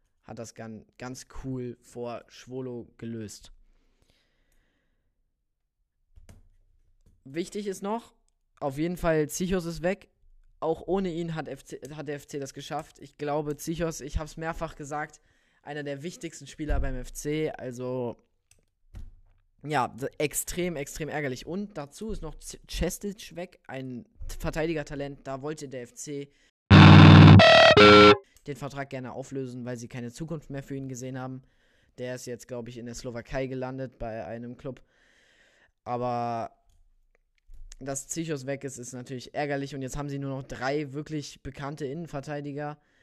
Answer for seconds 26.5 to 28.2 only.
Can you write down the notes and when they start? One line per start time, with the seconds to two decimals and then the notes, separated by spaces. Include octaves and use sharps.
26.72 G2 D#3
27.40 D#5 E5
27.77 G#4 C5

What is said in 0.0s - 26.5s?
hat das ganz, ganz cool vor Schwolo gelöst. Wichtig ist noch, auf jeden Fall, Zichos ist weg. Auch ohne ihn hat, FC, hat der FC das geschafft. Ich glaube, Zichos, ich habe es mehrfach gesagt, einer der wichtigsten Spieler beim FC. Also, ja, extrem, extrem ärgerlich. Und dazu ist noch Cestic weg, ein Verteidigertalent. Da wollte der FC